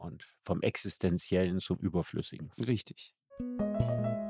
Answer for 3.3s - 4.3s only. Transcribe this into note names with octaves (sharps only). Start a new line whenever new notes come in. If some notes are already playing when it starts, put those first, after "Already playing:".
Already playing: C#5
B3
G#3 D#5
A#2 E5
D#5
G#3
E5